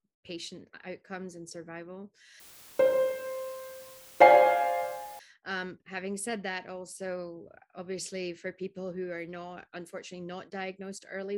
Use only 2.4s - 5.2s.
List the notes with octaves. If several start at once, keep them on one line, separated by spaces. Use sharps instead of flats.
C5
C5 D5 F5 G#5 C7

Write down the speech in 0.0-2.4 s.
patient outcomes and survival.